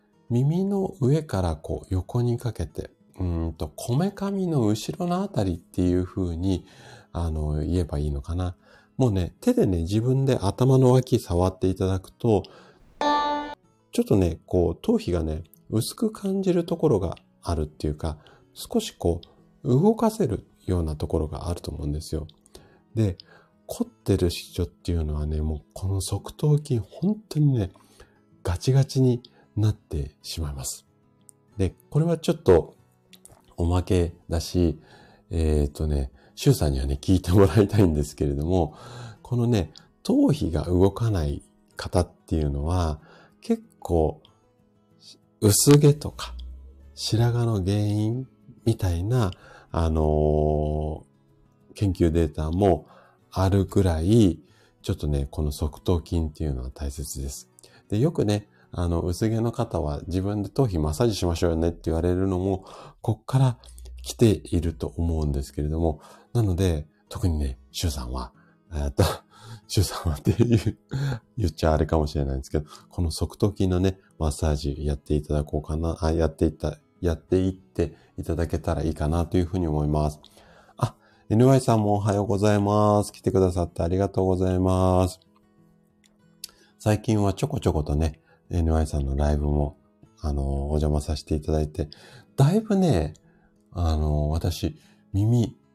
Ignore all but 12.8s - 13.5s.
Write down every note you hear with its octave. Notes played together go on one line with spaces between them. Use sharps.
D4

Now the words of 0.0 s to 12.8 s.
耳の上からこう横にかけて、うんと、こめかみの後ろのあたりっていう風に、あの、言えばいいのかな。もうね、手でね、自分で頭の脇触っていただくと、